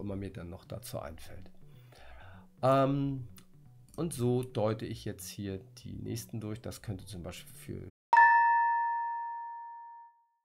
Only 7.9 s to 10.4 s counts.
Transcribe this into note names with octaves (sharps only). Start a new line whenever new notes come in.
A#5 A6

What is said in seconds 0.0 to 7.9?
immer mir dann noch dazu einfällt. Ähm, und so deute ich jetzt hier die nächsten durch. Das könnte zum Beispiel